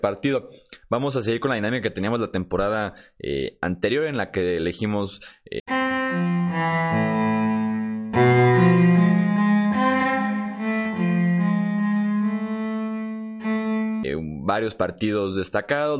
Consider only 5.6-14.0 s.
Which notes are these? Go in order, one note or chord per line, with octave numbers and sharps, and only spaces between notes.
C4
F3
E3
A2
B2
F3
G#3
G#3
C4
G#3
A3
F3
G#3
G#3
A3
A3